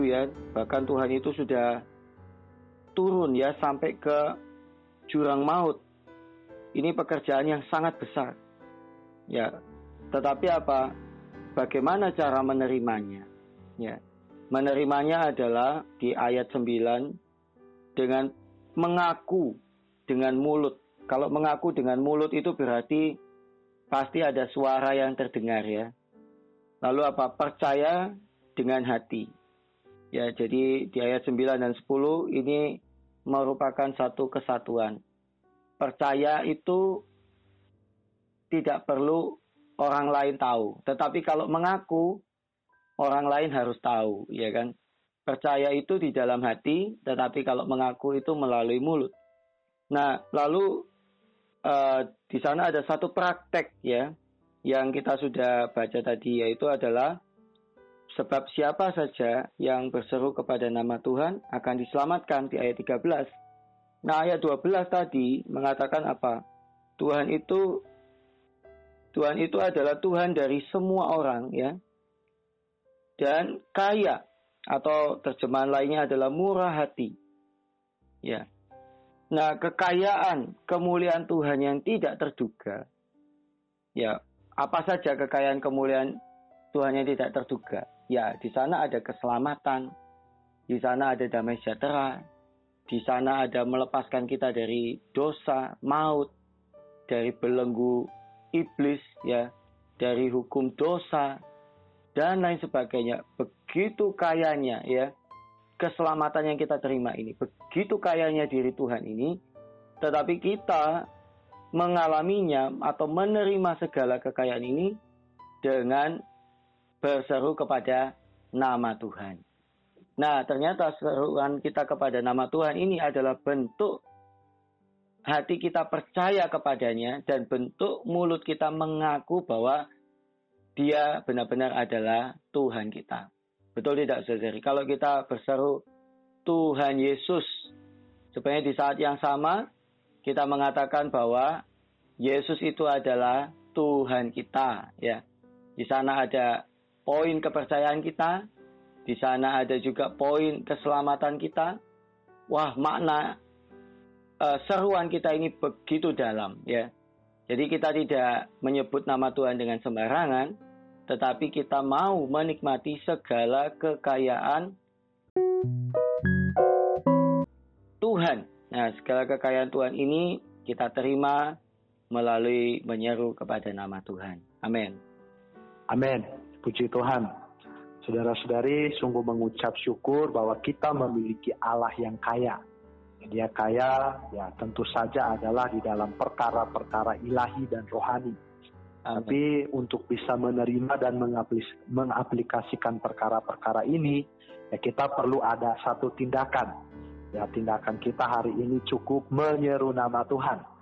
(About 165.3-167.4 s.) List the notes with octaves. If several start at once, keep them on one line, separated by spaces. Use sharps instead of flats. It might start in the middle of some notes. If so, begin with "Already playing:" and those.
F#4
B2
B4 D#5
F2 C#3 F#3 G#6
F#4 B4 C5 D5 F5 F#5
E3 C4 C#5 B5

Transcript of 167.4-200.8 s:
Tuhan. Nah, segala kekayaan Tuhan ini kita terima melalui menyeru kepada nama Tuhan. Amin. Amin. Puji Tuhan. Saudara-saudari, sungguh mengucap syukur bahwa kita memiliki Allah yang kaya. Dia kaya, ya tentu saja adalah di dalam perkara-perkara ilahi dan rohani tapi untuk bisa menerima dan mengaplikasikan perkara-perkara ini, ya kita perlu ada satu tindakan. Ya, tindakan kita hari ini cukup menyeru nama Tuhan.